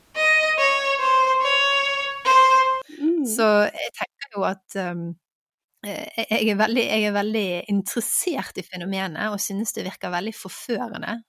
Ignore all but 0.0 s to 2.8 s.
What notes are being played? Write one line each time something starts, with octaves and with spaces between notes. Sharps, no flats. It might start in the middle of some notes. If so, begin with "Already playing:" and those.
D#5
C#5
C5
C#5
C5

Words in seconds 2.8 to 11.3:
Mm. Så jeg tenker jo at um, jeg, er veldig, jeg, er veldig, interessert i fenomenet og synes det virker veldig forførende